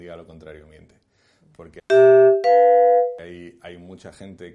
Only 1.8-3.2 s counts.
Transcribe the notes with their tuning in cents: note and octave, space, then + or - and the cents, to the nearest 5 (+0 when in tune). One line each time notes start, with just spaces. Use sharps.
G4 +0 E5 +0
B4 +0 F5 +0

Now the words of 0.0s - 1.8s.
diga lo contrario miente. Porque